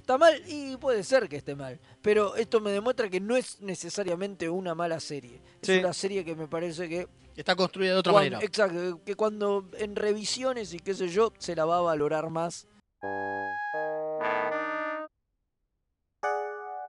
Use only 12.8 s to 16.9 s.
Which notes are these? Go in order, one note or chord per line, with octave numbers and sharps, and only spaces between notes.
G2 G#5
D#3
A2 B3
D4 D#4
G#4 D5 F#5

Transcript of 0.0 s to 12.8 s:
¿Está mal? Y puede ser que esté mal. Pero esto me demuestra que no es necesariamente una mala serie. Es Sí. una serie que me parece que. Está construida de otra cuando- manera. Exacto, que cuando en revisiones y qué sé yo, se la va a valorar más